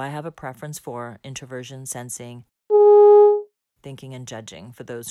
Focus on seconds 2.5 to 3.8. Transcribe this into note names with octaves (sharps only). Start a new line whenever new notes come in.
G#4